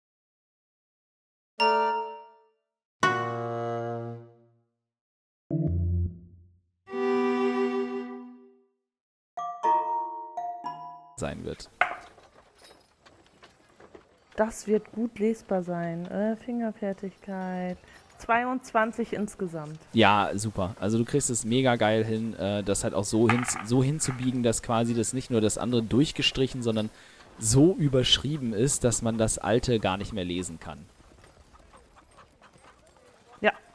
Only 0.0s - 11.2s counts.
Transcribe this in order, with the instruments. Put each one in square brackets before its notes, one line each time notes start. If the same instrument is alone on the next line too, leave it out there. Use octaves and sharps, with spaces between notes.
[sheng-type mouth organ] A3 D5 F6 [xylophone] A#5
[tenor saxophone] A#2 [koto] F#4
[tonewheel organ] D3 E3
F2
[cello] B3 G4
[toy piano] F5 D6
E4 F4 A4 D#5 A#5 C#6
F5
D#4 B5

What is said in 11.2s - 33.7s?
sein wird. Das wird gut lesbar sein. Äh, Fingerfertigkeit. 22 insgesamt. Ja, super. Also du kriegst es mega geil hin, äh, das halt auch so, hin, so hinzubiegen, dass quasi das nicht nur das andere durchgestrichen, sondern so überschrieben ist, dass man das alte gar nicht mehr lesen kann. Ja,